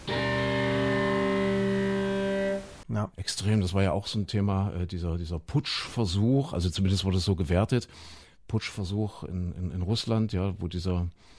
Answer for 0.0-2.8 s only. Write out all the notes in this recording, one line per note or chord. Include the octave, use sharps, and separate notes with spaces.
G3 A#4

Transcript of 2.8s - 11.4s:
Ja. Extrem, das war ja auch so ein Thema, äh, dieser, dieser Putschversuch, also zumindest wurde es so gewertet, Putschversuch in, in, in Russland, ja, wo dieser,